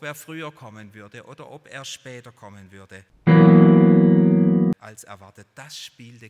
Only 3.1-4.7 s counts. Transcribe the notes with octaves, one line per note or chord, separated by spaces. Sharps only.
E3 F#3 A#3 B3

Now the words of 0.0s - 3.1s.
er früher kommen würde oder ob er später kommen würde